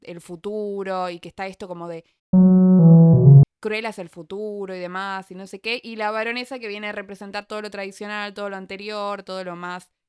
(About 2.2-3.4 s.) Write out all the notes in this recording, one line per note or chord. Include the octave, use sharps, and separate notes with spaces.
F#3
E3
B2
C#3